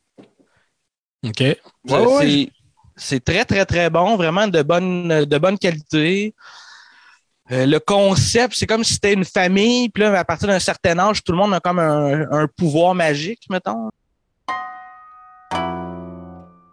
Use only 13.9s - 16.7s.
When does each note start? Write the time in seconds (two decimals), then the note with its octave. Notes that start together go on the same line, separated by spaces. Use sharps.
14.48 F#5 C6 D#6 A#6
15.51 F2 F#3 E4 F#5 D6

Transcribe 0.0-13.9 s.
OK. Ouais, C'est- ouais. c'est- C'est très, très, très bon, vraiment de bonne, de bonne qualité. Euh, le concept, c'est comme si c'était une famille, puis là, à partir d'un certain âge, tout le monde a comme un, un pouvoir magique, mettons.